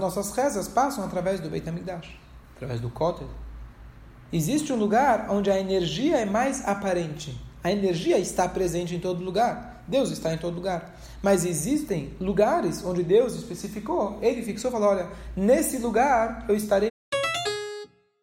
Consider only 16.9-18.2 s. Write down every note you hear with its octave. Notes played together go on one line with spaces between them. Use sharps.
C#5
E5
F5
G#4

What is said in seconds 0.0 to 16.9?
nossas rezas passam através do Beit HaMikdash, através do Kotel. Existe um lugar onde a energia é mais aparente. A energia está presente em todo lugar. Deus está em todo lugar. Mas existem lugares onde Deus especificou, ele fixou e falou: olha, nesse lugar eu estarei